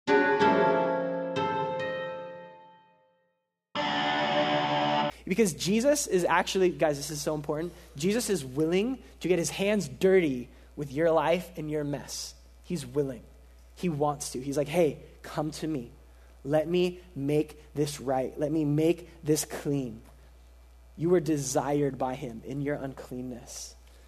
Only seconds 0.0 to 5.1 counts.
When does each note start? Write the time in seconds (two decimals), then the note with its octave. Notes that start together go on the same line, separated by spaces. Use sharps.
0.07 D4 F#4 G#4 B4 C#5 D5
0.40 F3 A#3 C#4 E4 A4
1.36 A4 C5
1.79 D#5
3.76 D2 D4